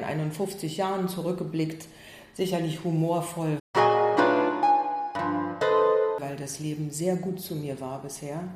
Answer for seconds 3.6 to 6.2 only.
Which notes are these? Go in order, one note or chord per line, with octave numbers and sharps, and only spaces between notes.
A#2 F#3 F#4 G#4 D#5 G#5
A3 D4 D#4 F4 B4 C#5
G#5
G2 F3
A4 B4 C5 D#5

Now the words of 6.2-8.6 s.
weil das Leben sehr gut zu mir war bisher